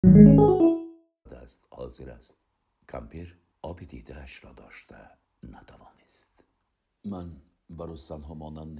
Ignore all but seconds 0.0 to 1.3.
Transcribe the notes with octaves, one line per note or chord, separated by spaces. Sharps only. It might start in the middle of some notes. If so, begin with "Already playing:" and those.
A1 G#2 D#3 F#3
G#3
C#4
G#4
F#4
E4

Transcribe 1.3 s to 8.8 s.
دست حاضر است. کمپیر آبی دیدهش را داشته نتوانست. من برستان ها مانند